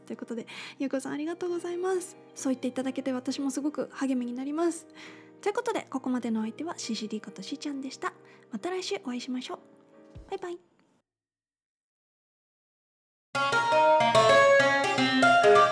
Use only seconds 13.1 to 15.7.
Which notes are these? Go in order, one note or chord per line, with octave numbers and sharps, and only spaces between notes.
C#4
A#4
D#4
A#3
A3
C#5
C#4
G4
C4
F5
G#3
G4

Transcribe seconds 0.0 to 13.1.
ということでゆいこさんありがとうございます。そう言っていただけて私もすごく励みになります。ということでここまでのお相手は CCD ことしーちゃんでした。また来週お会いしましょう。バイバイ。